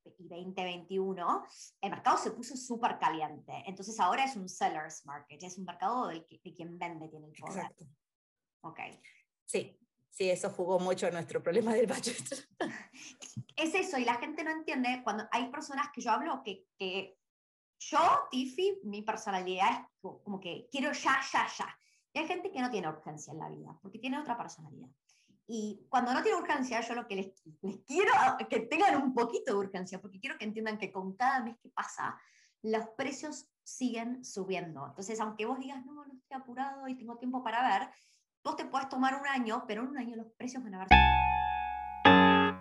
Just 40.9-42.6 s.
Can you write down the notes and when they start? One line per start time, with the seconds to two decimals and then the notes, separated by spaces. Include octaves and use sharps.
40.91 C2 F#5 G#5 A5
42.05 F#2 G#4 A5